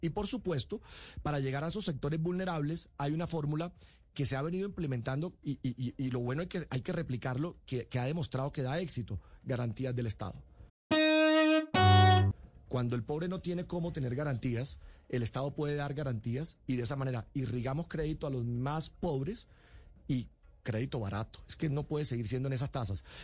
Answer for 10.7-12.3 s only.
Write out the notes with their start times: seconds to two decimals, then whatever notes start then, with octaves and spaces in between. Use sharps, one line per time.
10.92 D#4
11.75 G2 F#4